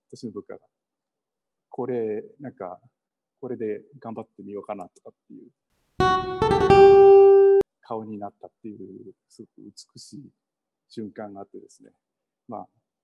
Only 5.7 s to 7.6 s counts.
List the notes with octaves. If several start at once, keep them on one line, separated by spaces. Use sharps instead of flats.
F#4
A4
G4
F#4
G4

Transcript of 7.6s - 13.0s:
顔になったっていう、すごく美しい瞬間があってですね。まあ、